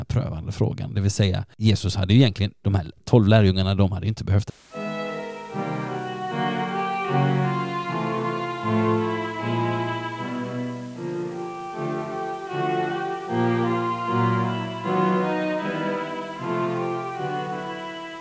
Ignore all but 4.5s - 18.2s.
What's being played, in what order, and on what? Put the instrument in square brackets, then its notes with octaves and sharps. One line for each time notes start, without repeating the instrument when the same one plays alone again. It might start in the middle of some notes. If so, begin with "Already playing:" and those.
[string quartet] D#3 G#3 B3 E5
A#4
C3 D#3 G3 A#3 G4
F#4
D3 F#3 A#3
G4
C#3 F#3 A#3 F#4
F4
C3 E3 A3
F4
A2 F3 A3 F4
E4
A#2 F3 G#3 E4
B2 G3 B3
D3 F3 A#3
G4
D3 F3 A3
G4
D3 F3 A3 F#4
G4
A#2 F3 A#3 G4
F4
A#2 F#3 A#3
E4
D#3 F#3 B3 F4
D#4
D#3 G3 B3 E4
C3 F3 A3 F4
G4
D3 F#3 B3 F#4
E4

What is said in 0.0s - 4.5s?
här prövande frågan. Det vill säga, Jesus hade ju egentligen, de här tolv lärjungarna, de hade inte behövt